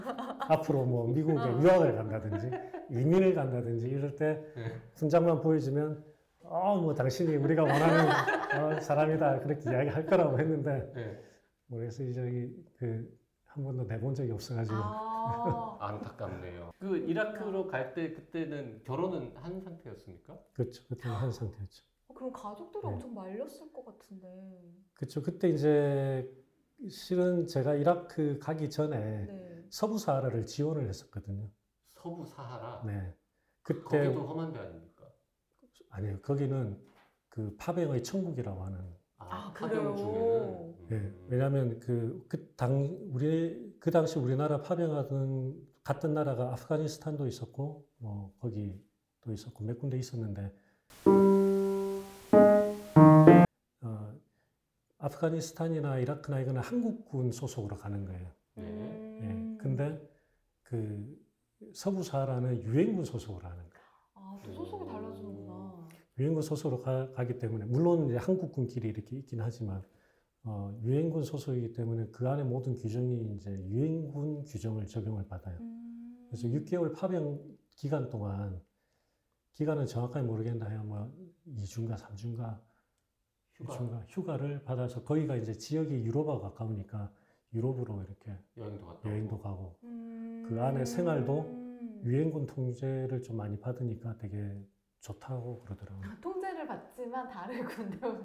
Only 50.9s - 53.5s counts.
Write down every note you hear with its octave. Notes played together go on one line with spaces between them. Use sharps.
G3
G#3
D#3
F3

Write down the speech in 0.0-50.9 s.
앞으로 뭐 미국에 유학을 간다든지 이민을 간다든지 이럴 때 네. 훈장만 보여주면 어뭐 당신이 우리가 원하는 어, 사람이다 그렇게 이야기할 거라고 했는데 네. 뭐 그래서 이제 그 한 번도 내본 적이 없어가지고 아. 안타깝네요. 그 이라크로 갈 때 그때는 결혼은 한 상태였습니까? 그렇죠. 그때는 한 상태였죠. 어, 그럼 가족들이 네. 엄청 말렸을 것 같은데. 그렇죠. 그때 이제 실은 제가 이라크 가기 전에 네. 서부 사하라를 지원을 했었거든요. 서부 사하라. 네. 그때 거기도 험한 데 아닙니까? 아니요. 거기는 그 파병의 천국이라고 하는. 아, 파병 그래요? 중에는 예. 음. 왜냐하면 그 그 당 우리 그 당시 우리나라 파병하던 갔던 나라가 아프가니스탄도 있었고 뭐 거기도 있었고 몇 군데 있었는데